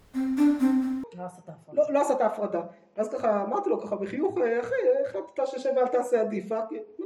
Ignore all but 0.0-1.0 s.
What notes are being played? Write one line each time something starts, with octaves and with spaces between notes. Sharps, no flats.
C4
D4
C4
C4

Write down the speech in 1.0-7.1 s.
לא עשת הפרדה. לא, לא עשה את ההפרדה. ואז ככה אמרתי לו ככה בחיוך, "אה, אחי, החלטת ששב ואל תעשה כי אמר